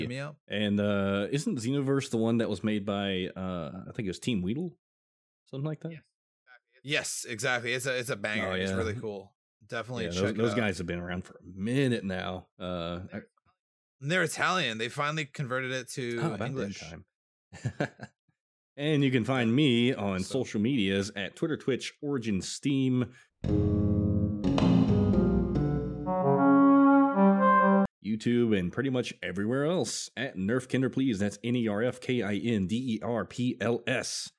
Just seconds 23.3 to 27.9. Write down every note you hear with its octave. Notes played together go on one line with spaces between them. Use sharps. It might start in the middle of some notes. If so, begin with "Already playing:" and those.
F1 G#2
F#1 F#2
A#2 F3 G#3 C4
C#2 G2 B2 G#3
B1 A#2 F3 G3
B1 D3
F#3
C#3
C#4
G3
C5
G3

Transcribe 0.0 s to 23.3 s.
hit me up. And uh, isn't Xenoverse the one that was made by, uh, I think it was Team Weedle? Something like that? Yes. Yes, exactly. It's a it's a banger. Oh, It's really cool. Definitely Yeah, check those, it those out. guys have been around for a minute now. Uh, I- they're Italian. They finally converted it to Oh, about that English. time. and you can find me on So- social medias at Twitter, Twitch, Origin, Steam,